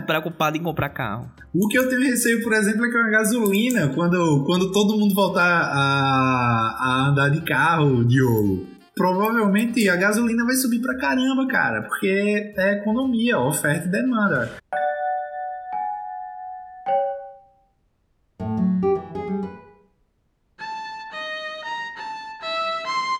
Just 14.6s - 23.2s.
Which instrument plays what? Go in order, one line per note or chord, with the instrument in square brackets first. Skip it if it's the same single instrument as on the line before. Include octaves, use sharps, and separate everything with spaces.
[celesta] D5 [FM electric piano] F#5 A6
[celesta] G#5
C#5 G5
[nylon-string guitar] A2
F#3
G4
E3
G#4
G3
B4
[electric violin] A5
D#5
A#5
A5
E5
C6